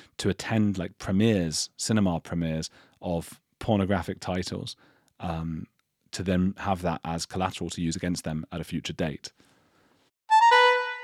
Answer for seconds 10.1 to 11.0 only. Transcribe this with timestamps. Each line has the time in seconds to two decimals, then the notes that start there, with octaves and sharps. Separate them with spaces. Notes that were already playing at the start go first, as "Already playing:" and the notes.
10.31 A5
10.41 A#5
10.51 B4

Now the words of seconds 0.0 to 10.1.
to attend like premieres, cinema premieres of pornographic titles, um, to then have that as collateral to use against them at a future date.